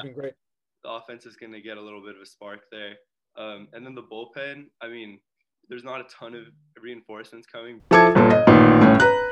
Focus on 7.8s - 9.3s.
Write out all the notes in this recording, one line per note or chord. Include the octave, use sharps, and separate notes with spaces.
F3 E4 A4 D6 G#6
G1 A#2 A4
D#5
A1 A#2 D#3
G1 A2 C#4
B4 A#5 F#6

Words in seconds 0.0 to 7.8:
been great the offense is going to get a little bit of a spark there. Um, and then the bullpen, I mean, there's not a ton of reinforcements coming.